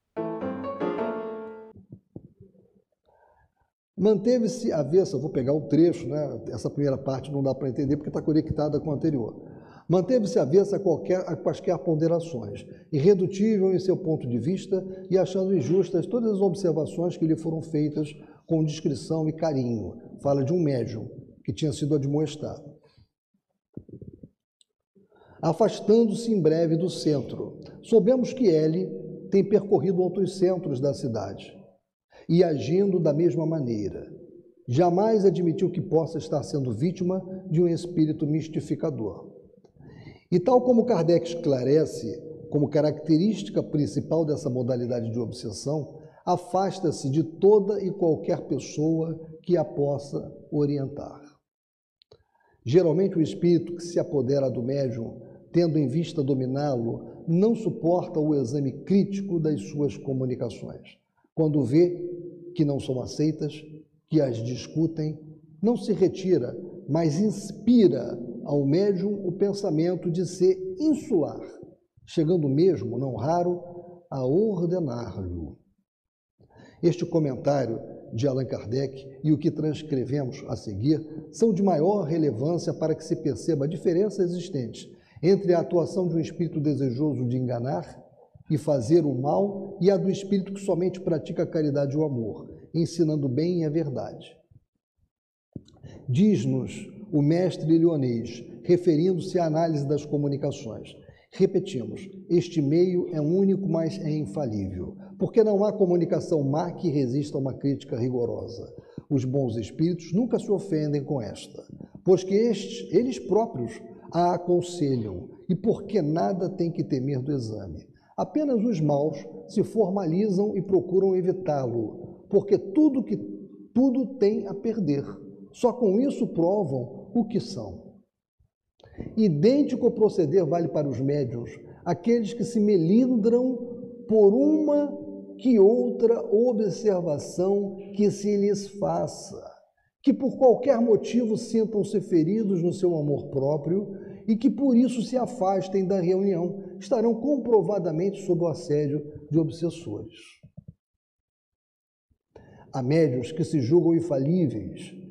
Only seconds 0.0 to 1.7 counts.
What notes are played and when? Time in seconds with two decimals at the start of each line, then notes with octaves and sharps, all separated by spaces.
0.17 E3 A3
0.41 G2 C4
0.64 C#5
0.80 F3 D4 F4 G#4
0.98 A3 A#3